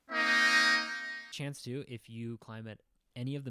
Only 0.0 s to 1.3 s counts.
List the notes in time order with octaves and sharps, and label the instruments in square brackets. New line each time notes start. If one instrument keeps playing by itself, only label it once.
[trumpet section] A#3 C4 D#4 D#5